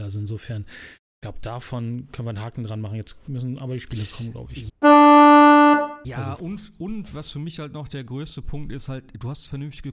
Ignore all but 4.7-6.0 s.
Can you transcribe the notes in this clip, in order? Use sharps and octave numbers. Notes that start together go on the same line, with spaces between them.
D4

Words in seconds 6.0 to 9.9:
Ja, also. und, und was für mich halt noch der größte Punkt ist halt, du hast vernünftige